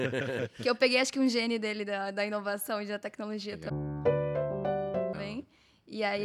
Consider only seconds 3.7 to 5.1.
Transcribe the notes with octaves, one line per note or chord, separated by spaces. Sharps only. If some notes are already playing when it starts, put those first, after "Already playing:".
Already playing: D2 D3
D2 B4 D5
C5 E5
G3
D5 F#5
F#3 C5 E5